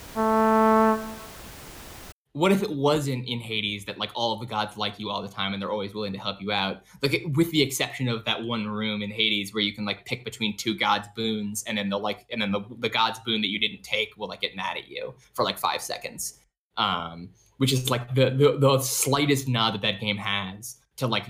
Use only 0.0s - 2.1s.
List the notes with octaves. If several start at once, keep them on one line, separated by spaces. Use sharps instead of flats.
A3